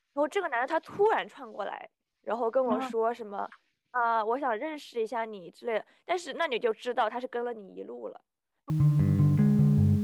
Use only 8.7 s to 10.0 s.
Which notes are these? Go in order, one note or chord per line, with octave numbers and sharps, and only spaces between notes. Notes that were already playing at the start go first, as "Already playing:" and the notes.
Already playing: D#3
D3
G2
D3
D3 G#3
D3
G2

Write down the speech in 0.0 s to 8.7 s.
后这个男的他突然窜过来，然后跟我说什么。啊，我想认识一下你之类的，但是那你就知道他是跟了你一路了，